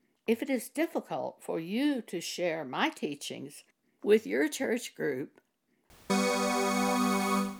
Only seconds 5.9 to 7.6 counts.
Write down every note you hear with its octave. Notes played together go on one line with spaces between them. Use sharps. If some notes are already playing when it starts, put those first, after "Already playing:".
G3 B3 C#6 D#6 C#7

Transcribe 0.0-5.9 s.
if it is difficult for you to share my teachings with your church group,